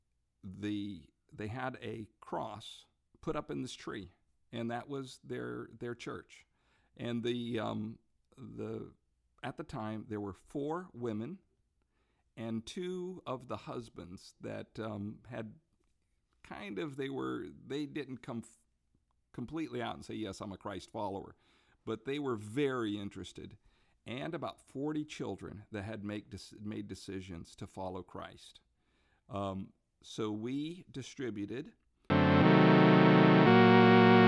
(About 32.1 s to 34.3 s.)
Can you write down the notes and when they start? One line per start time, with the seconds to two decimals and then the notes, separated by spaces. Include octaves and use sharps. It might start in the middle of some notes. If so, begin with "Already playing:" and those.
Already playing: F#2 D3 A3 C4
32.41 C3 D#3 F#3 A3
33.45 A#2 F#3 A#3 F#4